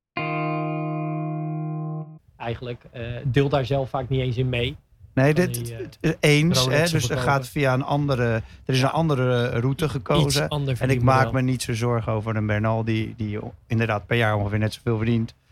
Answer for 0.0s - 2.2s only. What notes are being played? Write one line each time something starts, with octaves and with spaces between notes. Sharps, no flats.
D#3 F4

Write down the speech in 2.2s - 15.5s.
eigenlijk. Uh, deelt daar zelf vaak niet eens in mee. Nee, dit, die, uh, eens. Hè, dus er gaat via een andere. Er is een andere route gekozen. En ik maak me niet zo zorgen over een Bernal die, die inderdaad per jaar ongeveer net zoveel verdient.